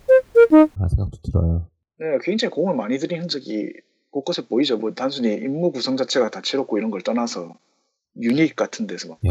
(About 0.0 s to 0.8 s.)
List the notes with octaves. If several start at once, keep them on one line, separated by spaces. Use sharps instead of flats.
C5
A#4
D#4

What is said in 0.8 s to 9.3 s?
라는 생각도 들어요. 네, 굉장히 공을 많이 들인 흔적이 곳곳에 보이죠. 뭐 단순히 임무 구성 자체가 다채롭고 이런 걸 떠나서 유닛 같은 데서 막 예,